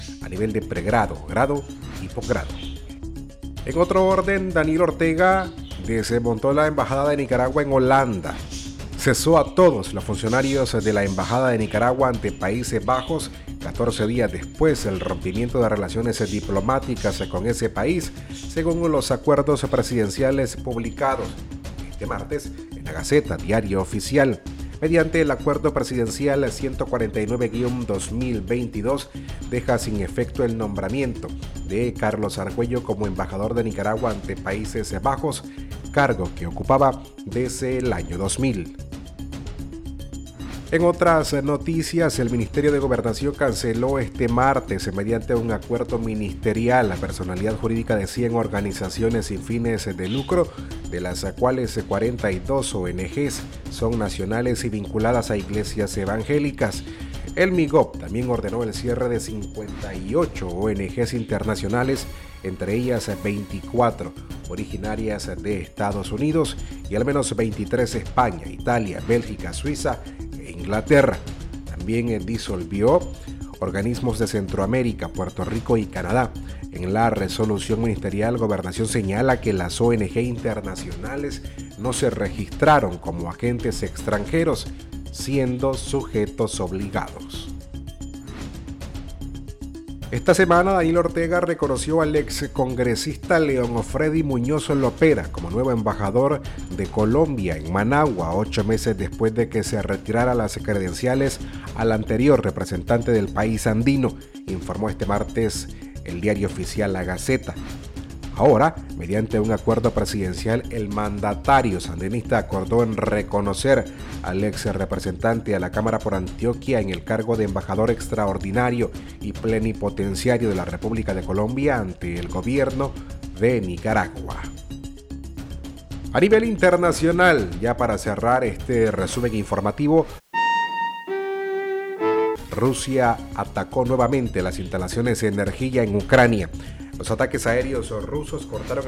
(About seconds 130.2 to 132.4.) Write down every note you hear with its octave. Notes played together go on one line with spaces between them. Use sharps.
A#5
G4
E4 A4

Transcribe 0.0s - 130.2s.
a nivel de pregrado, grado y posgrado. En otro orden, Daniel Ortega desmontó la Embajada de Nicaragua en Holanda. Cesó a todos los funcionarios de la Embajada de Nicaragua ante Países Bajos 14 días después del rompimiento de relaciones diplomáticas con ese país, según los acuerdos presidenciales publicados este martes en la Gaceta Diario Oficial mediante el acuerdo presidencial 149-2022 deja sin efecto el nombramiento de Carlos Argüello como embajador de Nicaragua ante Países Bajos, cargo que ocupaba desde el año 2000. En otras noticias, el Ministerio de Gobernación canceló este martes, mediante un acuerdo ministerial, la personalidad jurídica de 100 organizaciones sin fines de lucro, de las cuales 42 ONGs son nacionales y vinculadas a iglesias evangélicas. El MIGOP también ordenó el cierre de 58 ONGs internacionales, entre ellas 24 originarias de Estados Unidos y al menos 23 España, Italia, Bélgica, Suiza Inglaterra. También disolvió organismos de Centroamérica, Puerto Rico y Canadá. En la resolución ministerial, Gobernación señala que las ONG internacionales no se registraron como agentes extranjeros, siendo sujetos obligados. Esta semana Daniel Ortega reconoció al ex congresista León Freddy Muñoz Lopera como nuevo embajador de Colombia en Managua, ocho meses después de que se retirara las credenciales al anterior representante del país andino, informó este martes el diario oficial La Gaceta. Ahora, mediante un acuerdo presidencial, el mandatario sandinista acordó en reconocer al ex representante a la Cámara por Antioquia en el cargo de embajador extraordinario y plenipotenciario de la República de Colombia ante el gobierno de Nicaragua. A nivel internacional, ya para cerrar este resumen informativo,